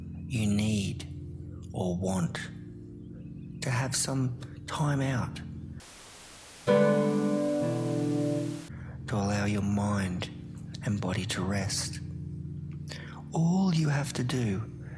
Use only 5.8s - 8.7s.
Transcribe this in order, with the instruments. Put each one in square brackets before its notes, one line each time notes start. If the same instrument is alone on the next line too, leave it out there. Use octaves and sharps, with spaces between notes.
[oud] D3 B3 B4 [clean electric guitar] G3 G#3 A4
[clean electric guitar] B2 E3 D4